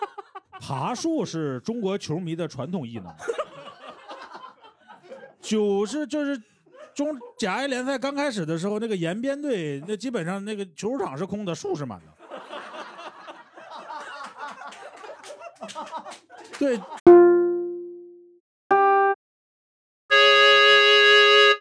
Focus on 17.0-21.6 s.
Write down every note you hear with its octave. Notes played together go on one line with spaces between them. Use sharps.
F4
G4
G#4 C#5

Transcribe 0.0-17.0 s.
爬树是中国球迷的传统艺能，九是就是 中甲 A 联赛刚开始的时候，那个延边队那基本上那个球场是空的，树是满的。对，